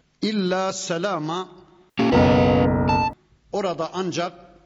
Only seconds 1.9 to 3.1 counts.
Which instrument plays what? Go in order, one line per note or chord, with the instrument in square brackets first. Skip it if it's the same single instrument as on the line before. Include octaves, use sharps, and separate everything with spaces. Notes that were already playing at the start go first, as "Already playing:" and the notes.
[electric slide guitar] A#3 C#4 G4
[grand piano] F#1 B1 [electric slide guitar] C#4 B4
[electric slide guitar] A5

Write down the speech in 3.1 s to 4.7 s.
orada ancak